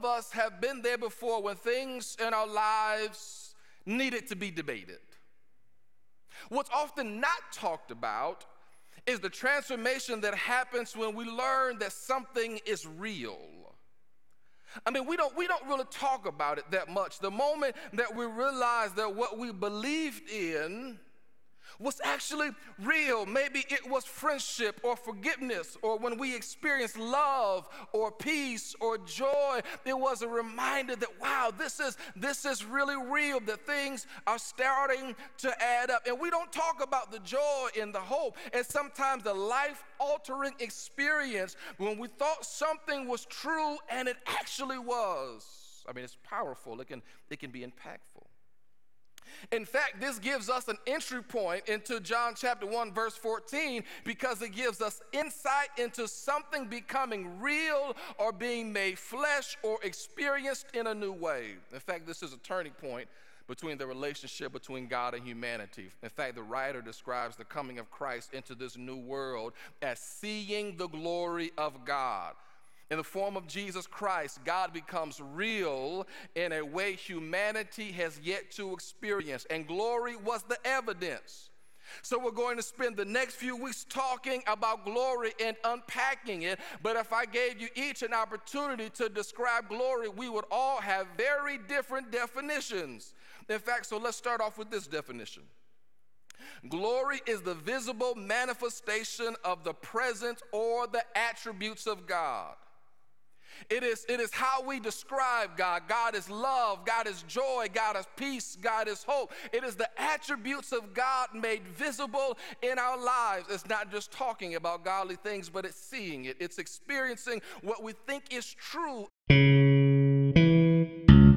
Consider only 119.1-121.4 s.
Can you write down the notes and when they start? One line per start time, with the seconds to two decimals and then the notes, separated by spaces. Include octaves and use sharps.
119.30 C#3
120.36 E3
121.08 C#2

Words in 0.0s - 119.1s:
us have been there before when things in our lives needed to be debated. What's often not talked about is the transformation that happens when we learn that something is real. I mean, we don't, we don't really talk about it that much. The moment that we realize that what we believed in was actually real. Maybe it was friendship or forgiveness, or when we experienced love or peace or joy, it was a reminder that wow, this is this is really real. That things are starting to add up. And we don't talk about the joy and the hope, and sometimes the life-altering experience when we thought something was true and it actually was. I mean, it's powerful. It can it can be impactful. In fact, this gives us an entry point into John chapter 1, verse 14, because it gives us insight into something becoming real or being made flesh or experienced in a new way. In fact, this is a turning point between the relationship between God and humanity. In fact, the writer describes the coming of Christ into this new world as seeing the glory of God. In the form of Jesus Christ, God becomes real in a way humanity has yet to experience, and glory was the evidence. So, we're going to spend the next few weeks talking about glory and unpacking it. But if I gave you each an opportunity to describe glory, we would all have very different definitions. In fact, so let's start off with this definition Glory is the visible manifestation of the presence or the attributes of God. It is, it is how we describe God. God is love, God is joy, God is peace, God is hope. It is the attributes of God made visible in our lives. It's not just talking about godly things, but it's seeing it. It's experiencing what we think is true